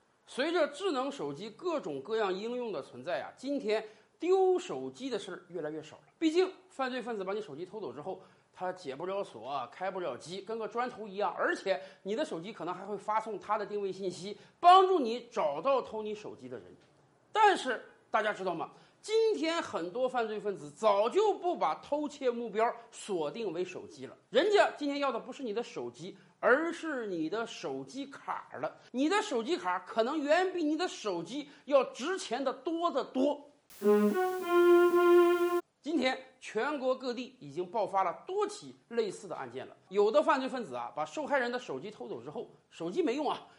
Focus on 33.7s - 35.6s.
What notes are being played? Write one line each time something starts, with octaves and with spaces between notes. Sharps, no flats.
G#3
F#4
F4
F4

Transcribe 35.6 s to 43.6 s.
今天全国各地已经爆发了多起类似的案件了，有的犯罪分子啊，把受害人的手机偷走之后，手机没用啊。